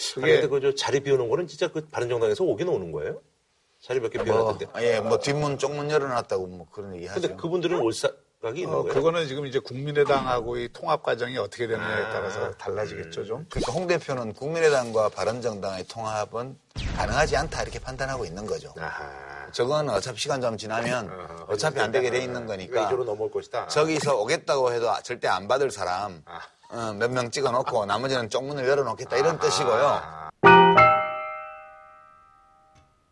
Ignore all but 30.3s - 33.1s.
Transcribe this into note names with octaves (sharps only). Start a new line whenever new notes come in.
F3 G4 A#5 D6 F#6 D#7
D#5 G5 E6 C7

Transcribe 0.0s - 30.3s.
그게 그저 자리 비우는 거는 진짜 그 바른정당에서 오긴 오는 거예요? 자리 몇개 뭐, 비워놨던데. 예, 뭐 뒷문 쪽문 열어놨다고 뭐 그런 얘기 하죠. 근데 그분들은 올생 각이 있는 어, 거예요? 그거는 지금 이제 국민의당하고의 통합 과정이 어떻게 되느냐에 따라서 달라지겠죠, 좀. 그러니까 홍 대표는 국민의당과 바른정당의 통합은 가능하지 않다 이렇게 판단하고 있는 거죠. 아하. 저건 어차피 시간 좀 지나면 어허. 어차피 안 되게 돼 있는 거니까 이쪽으로 넘어올 것이다. 저기서 오겠다고 해도 절대 안 받을 사람 아. 어, 몇명 찍어놓고 나머지는 쪽문을 열어놓겠다 이런 뜻이고요.